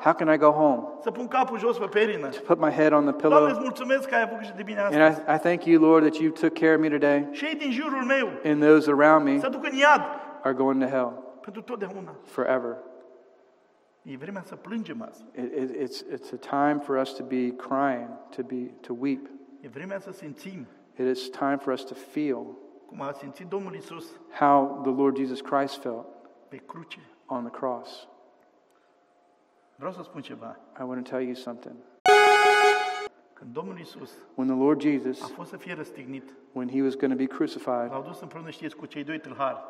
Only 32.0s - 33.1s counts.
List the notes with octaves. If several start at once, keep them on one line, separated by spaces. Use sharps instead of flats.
G#4 F#5